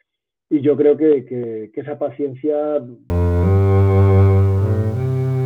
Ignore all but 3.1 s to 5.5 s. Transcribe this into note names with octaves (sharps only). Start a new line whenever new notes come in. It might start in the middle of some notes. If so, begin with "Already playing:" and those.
Already playing: F2
G2
A2
C3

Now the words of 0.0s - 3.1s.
Y yo creo que esa paciencia